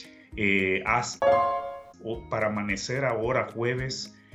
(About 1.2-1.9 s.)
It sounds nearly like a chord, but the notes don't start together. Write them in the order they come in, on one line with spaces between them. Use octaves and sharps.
C#5 F5 C6